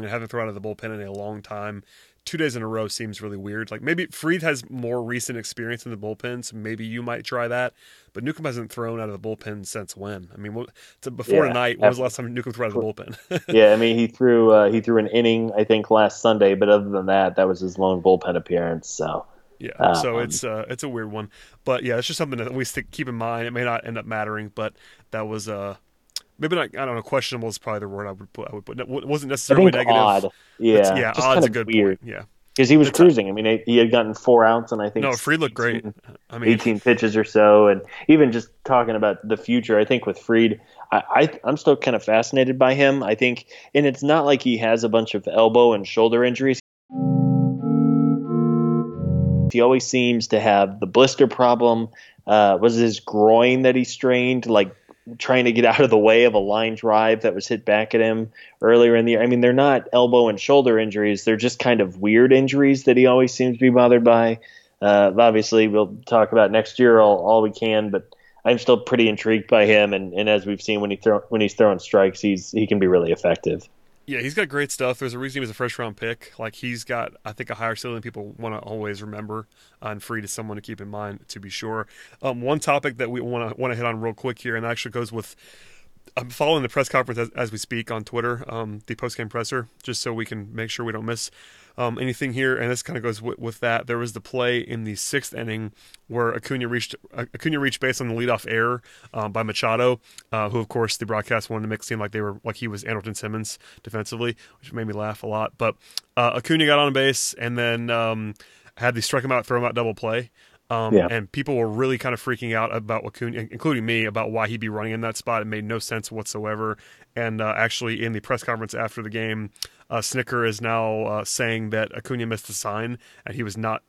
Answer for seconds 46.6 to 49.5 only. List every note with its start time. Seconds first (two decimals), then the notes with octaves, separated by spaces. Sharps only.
46.92 C3 D#3 F#3 C4
47.60 D#3 A#3 C#4 A4
48.26 D#3 A#3 F4 A4
48.94 F2 C3 D#3 F#3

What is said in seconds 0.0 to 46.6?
and haven't thrown out of the bullpen in a long time, two days in a row seems really weird. Like maybe Fried has more recent experience in the bullpen, so maybe you might try that. But Newcomb hasn't thrown out of the bullpen since when? I mean, before yeah, tonight, when was the last time Newcomb threw out of the bullpen? yeah, I mean, he threw uh, he threw an inning, I think, last Sunday, but other than that, that was his lone bullpen appearance. So. Yeah, um, so it's uh, it's a weird one, but yeah, it's just something that we keep in mind. It may not end up mattering, but that was uh, maybe not. I don't know. Questionable is probably the word I would put. I would put. It wasn't necessarily negative. Odd. Yeah, yeah, odd's a good weird. Point. Yeah, because he was it's cruising. I mean, he had gotten four outs, and I think no, Fried looked 18, great. I mean, eighteen pitches or so, and even just talking about the future, I think with Fried, I, I am still kind of fascinated by him. I think, and it's not like he has a bunch of elbow and shoulder injuries.